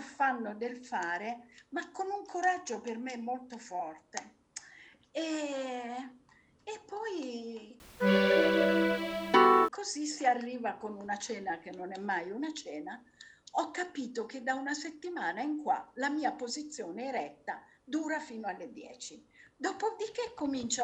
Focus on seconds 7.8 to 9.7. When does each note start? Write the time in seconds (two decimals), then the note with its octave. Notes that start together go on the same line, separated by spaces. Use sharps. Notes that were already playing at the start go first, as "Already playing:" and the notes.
8.00 G3 B4 C#5 D5
8.34 E4
9.34 B3 F#4 G4 A4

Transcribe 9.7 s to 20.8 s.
così si arriva con una cena che non è mai una cena. Ho capito che da una settimana in qua la mia posizione eretta dura fino alle 10. Dopodiché comincia